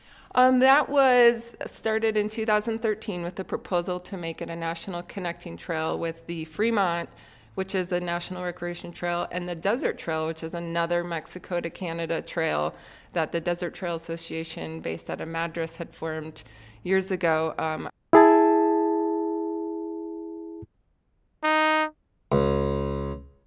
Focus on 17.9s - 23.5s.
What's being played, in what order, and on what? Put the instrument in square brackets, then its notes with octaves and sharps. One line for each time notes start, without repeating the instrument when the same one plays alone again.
[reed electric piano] E4 G#4 A5
[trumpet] D#4
[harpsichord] C#2